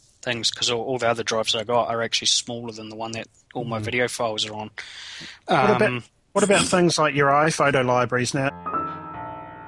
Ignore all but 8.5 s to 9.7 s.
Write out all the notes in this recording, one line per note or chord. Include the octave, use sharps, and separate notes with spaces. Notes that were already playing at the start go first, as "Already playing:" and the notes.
Already playing: F2
D#6
D#3 E6
A#1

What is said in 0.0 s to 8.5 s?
things because all, all, the other drives I got are actually smaller than the one that all my mm. video files are on. What about, um, what about things like your iPhoto libraries now?